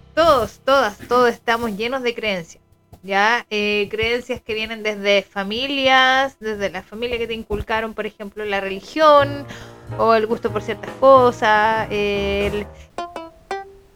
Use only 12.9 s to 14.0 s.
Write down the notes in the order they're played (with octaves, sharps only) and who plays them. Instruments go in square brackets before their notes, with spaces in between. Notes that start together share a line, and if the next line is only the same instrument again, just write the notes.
[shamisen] F4
E4
G4